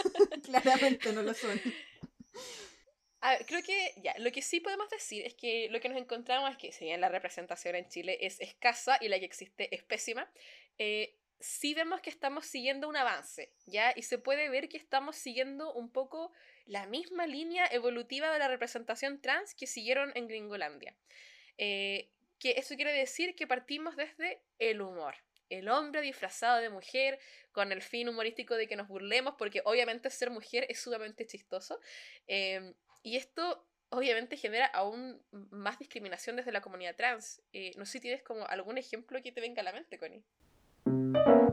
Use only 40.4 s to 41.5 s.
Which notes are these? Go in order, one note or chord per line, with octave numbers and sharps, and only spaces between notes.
C3
D5 D#5
A#3 B3 C#4 A#4 C#5 E5